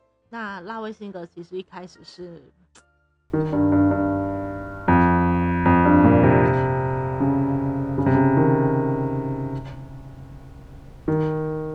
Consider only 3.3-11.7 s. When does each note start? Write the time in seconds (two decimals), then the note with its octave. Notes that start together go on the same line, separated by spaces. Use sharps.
3.33 D#3
3.52 G2
3.72 G2
3.91 G2
4.88 F2
5.65 F2
5.85 G2
6.04 A#2
6.23 C3
7.20 C#3
7.98 C#3
8.06 C3
8.15 C#3
8.37 D#3
11.08 D#3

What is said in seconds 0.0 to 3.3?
那拉威辛格其实一开始是